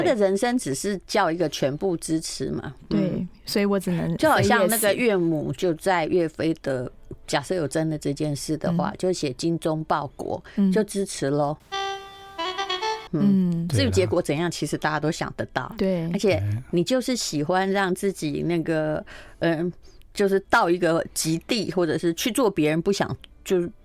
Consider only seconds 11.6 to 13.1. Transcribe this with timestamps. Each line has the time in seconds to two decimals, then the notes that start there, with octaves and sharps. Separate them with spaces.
11.72 G4
12.39 E4
12.45 F#4
12.58 G4
12.69 F#4
12.82 A4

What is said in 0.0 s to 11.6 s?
他的人生只是叫一个全部支持嘛？对，所以我只能就好像那个岳母就在岳飞的假设有真的这件事的话，就写精忠报国，就支持喽。